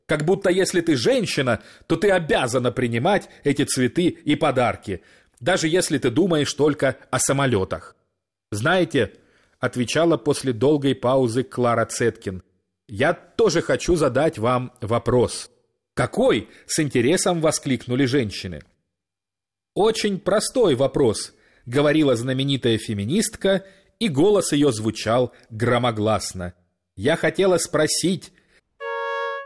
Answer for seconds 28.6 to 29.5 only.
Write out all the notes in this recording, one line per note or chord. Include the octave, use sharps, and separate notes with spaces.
A#4 C#5